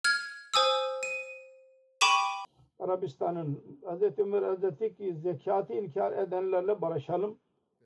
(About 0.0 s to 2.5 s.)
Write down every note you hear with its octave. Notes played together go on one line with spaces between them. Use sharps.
F6 G#6
C5 G#5 D#6 E6
D#7
G5 B5 C#6 D6 D#7 E7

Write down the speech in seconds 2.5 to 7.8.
Arabistan'ın. Hz. Ömer Hazreti ki zekatı inkar edenlerle barışalım.